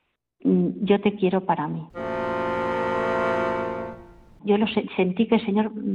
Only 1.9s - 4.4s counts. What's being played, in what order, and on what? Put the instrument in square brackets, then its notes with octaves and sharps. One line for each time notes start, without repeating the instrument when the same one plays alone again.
[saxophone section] F#2 A#2 F3 A3